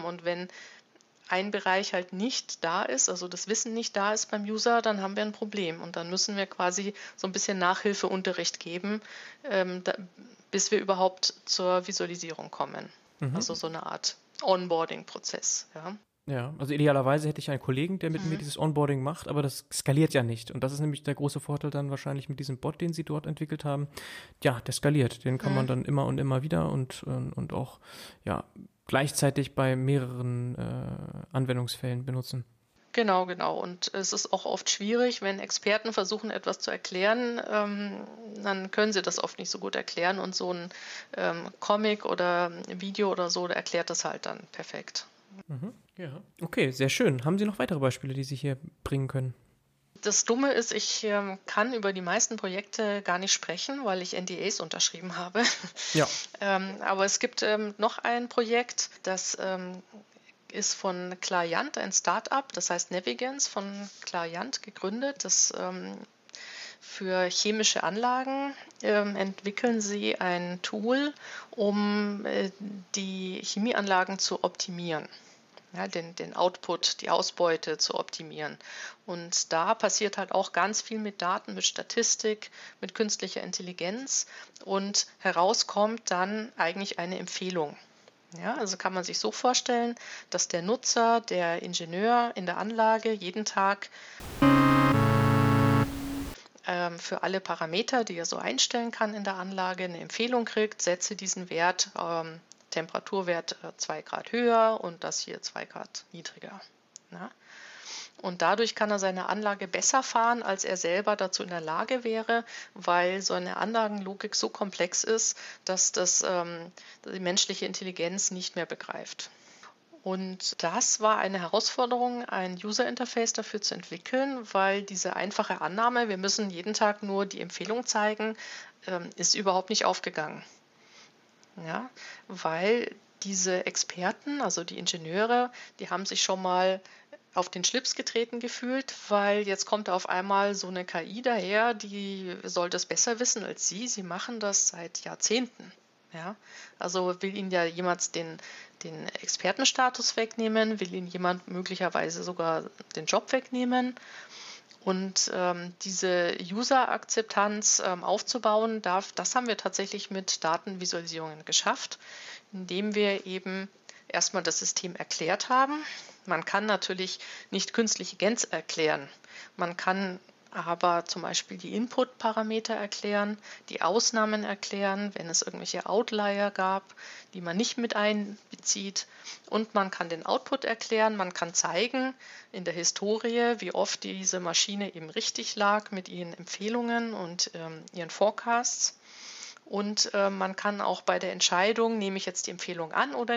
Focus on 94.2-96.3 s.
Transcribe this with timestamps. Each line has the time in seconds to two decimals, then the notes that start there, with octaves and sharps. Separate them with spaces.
94.42 C#3 C4 C#4 D#4
94.94 A2 C#3